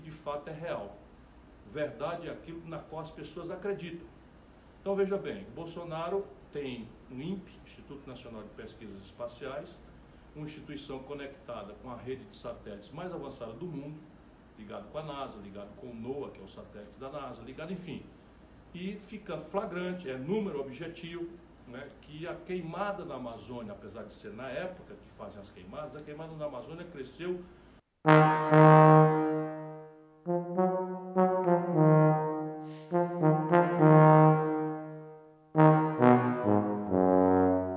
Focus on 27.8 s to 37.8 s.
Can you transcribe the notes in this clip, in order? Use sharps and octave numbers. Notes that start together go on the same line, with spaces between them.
D#3
D#3
F3
F#3
F#3
F3
D#3
F3
D#3
F3
D#3
D#3
B2
G#2
F#2